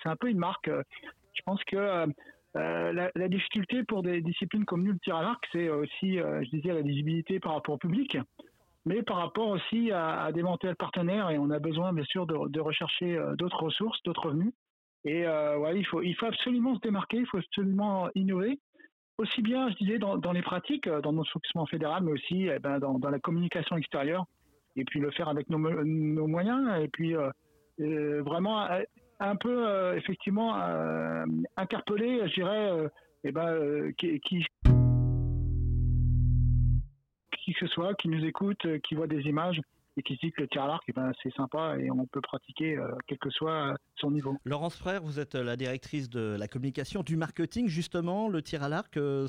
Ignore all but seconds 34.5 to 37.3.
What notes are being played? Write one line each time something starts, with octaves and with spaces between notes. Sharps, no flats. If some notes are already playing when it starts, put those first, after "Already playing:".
E1 B2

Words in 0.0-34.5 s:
c'est un peu une marque. Je pense que euh, la, difficulté pour des disciplines comme nous le tir à l'arc, c'est aussi, je disais, la visibilité par rapport au public, mais par rapport aussi à, à d'éventuels partenaires et on a besoin bien sûr de, rechercher d'autres ressources, d'autres revenus. Et ouais, il faut, absolument se démarquer, il faut absolument innover aussi bien, je disais, dans, les pratiques, dans notre fonctionnement fédéral, mais aussi eh ben, dans, la communication extérieure et puis le faire avec nos, nos moyens et puis euh, euh vraiment euh, un peu euh, effectivement interpeller, je dirais, eh ben, qui, qui,